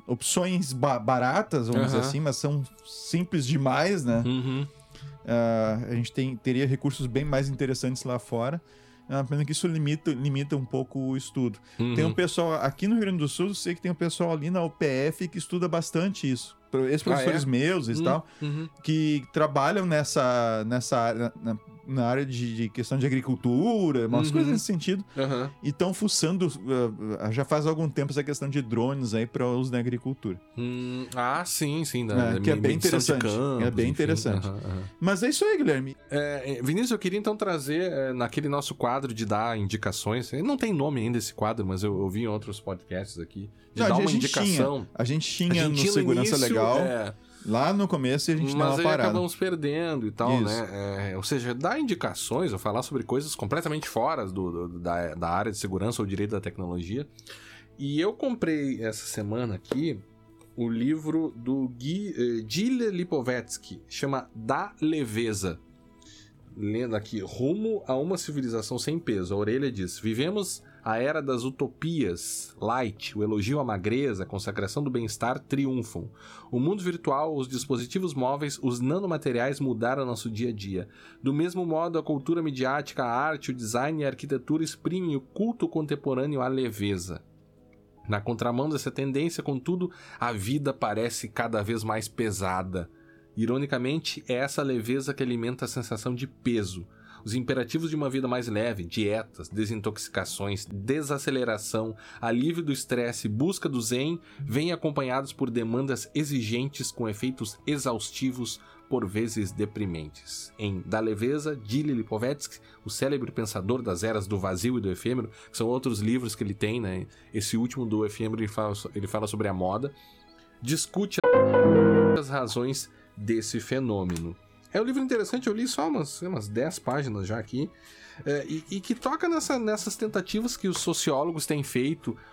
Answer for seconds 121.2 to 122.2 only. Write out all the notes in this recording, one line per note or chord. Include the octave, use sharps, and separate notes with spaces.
B4
G#1 C5
B4
G#2 E3
A#4
A#4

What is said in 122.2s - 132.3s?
as razões desse fenômeno. É um livro interessante, eu li só umas, umas 10 páginas já aqui. É, e, e, que toca nessa, nessas tentativas que os sociólogos tetsky feito.